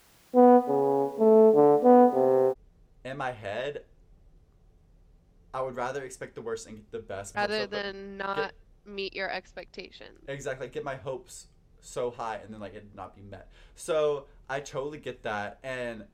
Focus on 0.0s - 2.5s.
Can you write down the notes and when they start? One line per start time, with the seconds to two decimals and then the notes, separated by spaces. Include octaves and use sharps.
0.35 B3
0.68 C#3
1.19 A3
1.54 D3
1.83 B3
2.13 C3